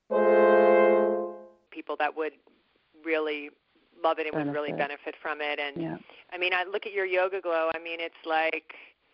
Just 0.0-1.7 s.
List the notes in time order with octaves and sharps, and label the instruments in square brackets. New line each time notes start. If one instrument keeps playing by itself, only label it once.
[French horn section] G#3 A3 F4 C5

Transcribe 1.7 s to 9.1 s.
people that would really love it and benefit. would really benefit from it. And yeah. I mean, I look at your YogaGlo. I mean, it's like